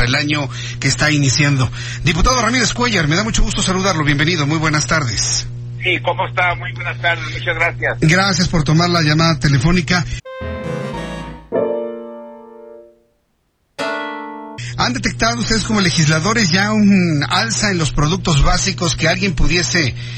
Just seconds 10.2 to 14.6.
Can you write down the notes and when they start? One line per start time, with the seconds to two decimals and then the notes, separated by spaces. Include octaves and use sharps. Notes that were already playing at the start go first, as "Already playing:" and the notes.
10.26 C5
10.41 E2 B2 G#3 A3
10.64 C#3 E3 B3
10.81 G3 A#3
10.93 A1 E3 G3 A3 D#4 C#5 A#5
11.17 D#3 B3
11.52 A#3 F4 A4 D5
13.79 A3 A#3 D4 E5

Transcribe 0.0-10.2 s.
el año que está iniciando. Diputado Ramírez Cuellar, me da mucho gusto saludarlo. Bienvenido. Muy buenas tardes. Sí, ¿cómo está? Muy buenas tardes, muchas gracias. Gracias por tomar la llamada telefónica.